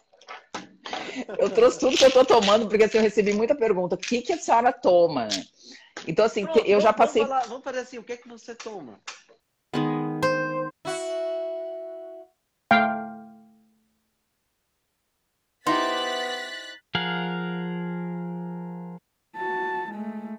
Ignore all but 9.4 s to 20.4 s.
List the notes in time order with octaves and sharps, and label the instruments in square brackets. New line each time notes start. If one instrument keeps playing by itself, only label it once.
[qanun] D#3 G#3 B3
[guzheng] C5
[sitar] E4 F#4
[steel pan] A3 F5 G5
[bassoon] B3 [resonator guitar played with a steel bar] D#4 E4 G4 [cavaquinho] C5 [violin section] F#6 A6 B6
[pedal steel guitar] F3 G#4 A#4 F5 F#5
[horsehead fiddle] F#4 A5
G#3 A3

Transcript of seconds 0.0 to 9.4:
Eu trouxe tudo que eu tô tomando, porque assim, eu recebi muita pergunta. O que, que a senhora toma? Então, assim, Pronto, eu já passei. Vamos, falar, vamos fazer assim, o que é que você toma?